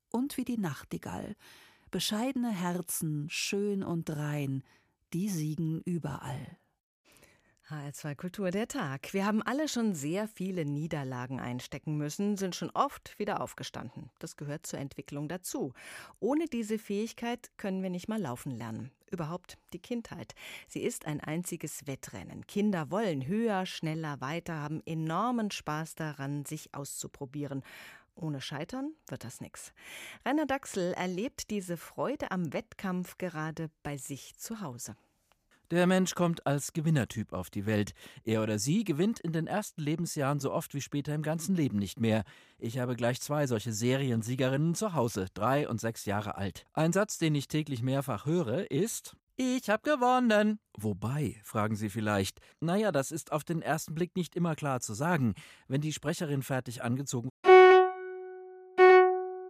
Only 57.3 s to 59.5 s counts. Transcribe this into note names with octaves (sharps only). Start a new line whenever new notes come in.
F#4
F#4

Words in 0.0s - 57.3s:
und wie die Nachtigall, bescheidene Herzen, schön und rein, die siegen überall. HR2 Kultur der Tag. Wir haben alle schon sehr viele Niederlagen einstecken müssen, sind schon oft wieder aufgestanden. Das gehört zur Entwicklung dazu. Ohne diese Fähigkeit können wir nicht mal laufen lernen. Überhaupt die Kindheit. Sie ist ein einziges Wettrennen. Kinder wollen höher, schneller, weiter, haben enormen Spaß daran, sich auszuprobieren. Ohne Scheitern wird das nichts. Rainer Dachsel erlebt diese Freude am Wettkampf gerade bei sich zu Hause. Der Mensch kommt als Gewinnertyp auf die Welt. Er oder sie gewinnt in den ersten Lebensjahren so oft wie später im ganzen Leben nicht mehr. Ich habe gleich zwei solche Seriensiegerinnen zu Hause, drei und sechs Jahre alt. Ein Satz, den ich täglich mehrfach höre, ist ich hab gewonnen. Wobei, fragen Sie vielleicht. Naja, das ist auf den ersten Blick nicht immer klar zu sagen. Wenn die Sprecherin fertig angezogen